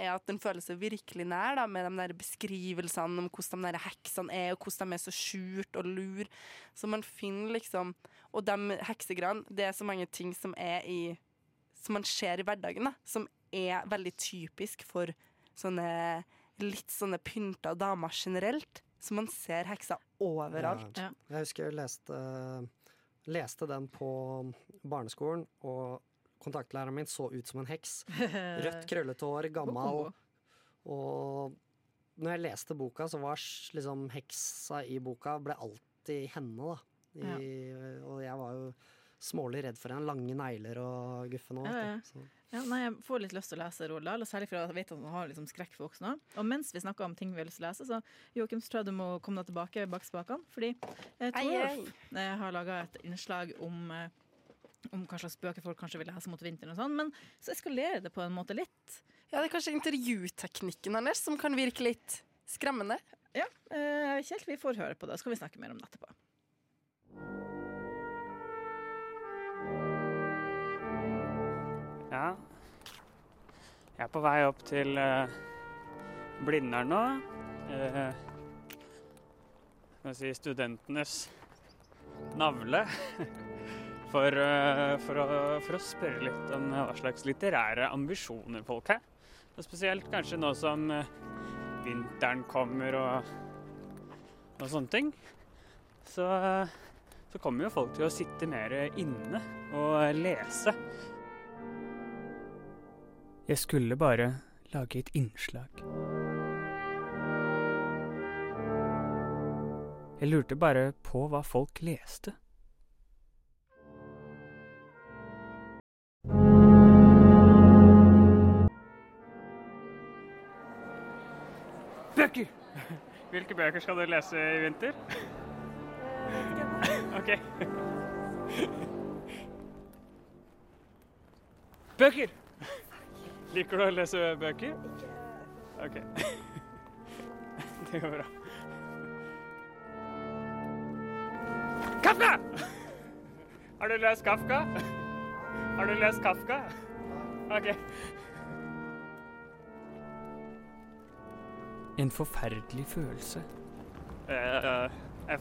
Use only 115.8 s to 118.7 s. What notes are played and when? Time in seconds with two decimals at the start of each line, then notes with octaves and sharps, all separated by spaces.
116.30 F#1 F2 G#3